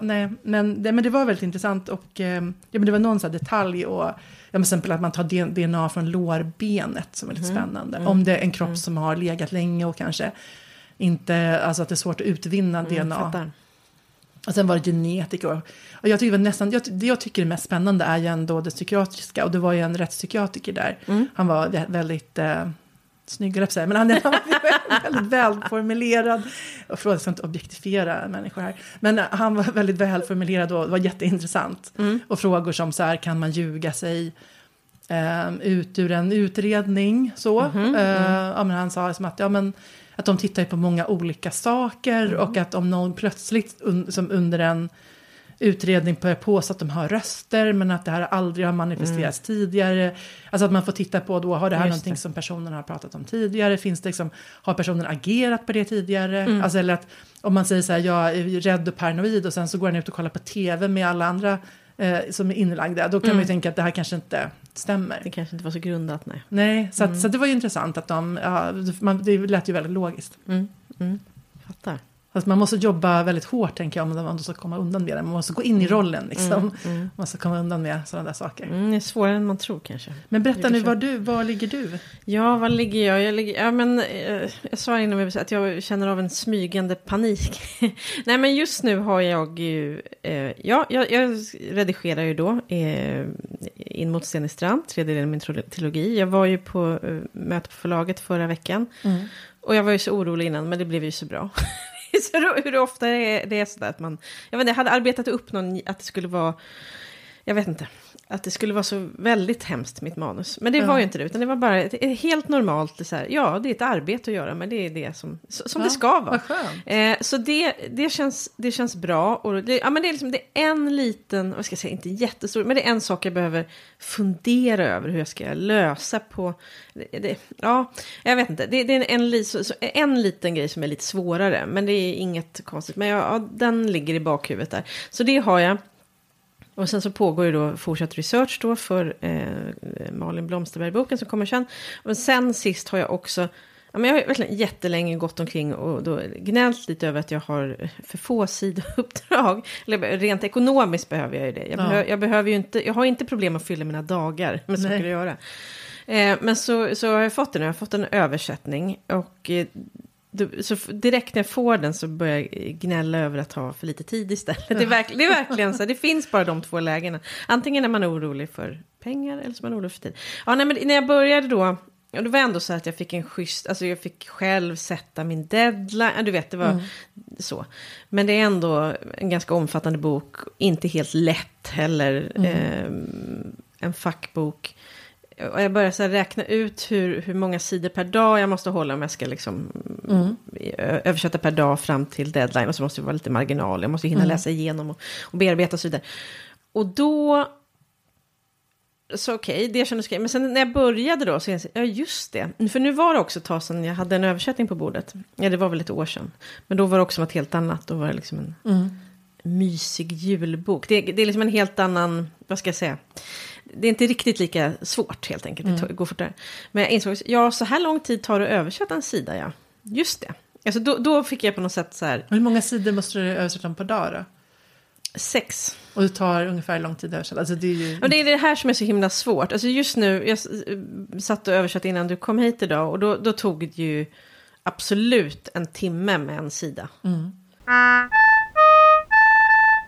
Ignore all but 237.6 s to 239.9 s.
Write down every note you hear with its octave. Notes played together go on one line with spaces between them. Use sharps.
B3
A5
D#5
A5
A5